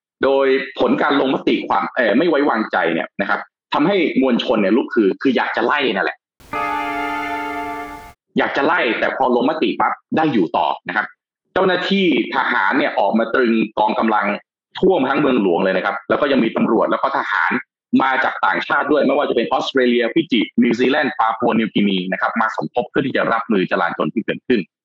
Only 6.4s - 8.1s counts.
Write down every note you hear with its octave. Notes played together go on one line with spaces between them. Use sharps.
D4 G#4 A4 F5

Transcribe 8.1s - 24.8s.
อยากจะไล่แต่พอลงมติปั๊บได้อยู่ต่อนะครับเจ้าหน้าที่ทหารเนี่ยออกมาตรึงกองกำลังท่วมทั้งเมืองหลวงเลยนะครับ แล้วก็ยังมีตำรวจแล้วก็ทหารมาจากต่างชาติด้วยไม่ว่าจะเป็นออสเตรเลียฟิจินิวซีแลนด์ปาปัวนิวกินีนะครับมาสมทบเพื่อที่จะรับมือจลาจลที่เกิดขึ้น